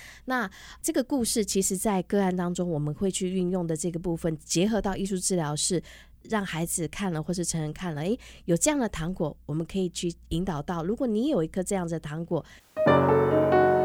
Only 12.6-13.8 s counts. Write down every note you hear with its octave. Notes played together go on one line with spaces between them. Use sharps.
D#5
F#1 F#2 F#3 D5
A4
D#4
F#4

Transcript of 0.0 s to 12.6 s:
那这个故事其实，在个案当中，我们会去运用的这个部分，结合到艺术治疗，是让孩子看了或是成人看了，诶，有这样的糖果，我们可以去引导到，如果你有一颗这样的糖果，